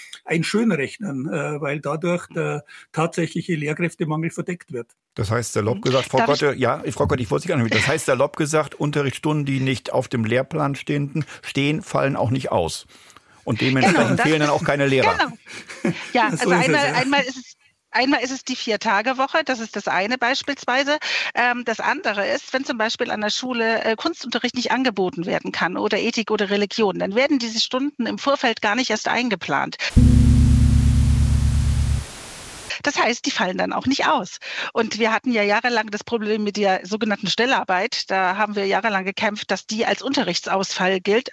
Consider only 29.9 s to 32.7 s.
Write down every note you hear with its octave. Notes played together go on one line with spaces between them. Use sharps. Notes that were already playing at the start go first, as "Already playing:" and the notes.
D#1 C#2 A2 B3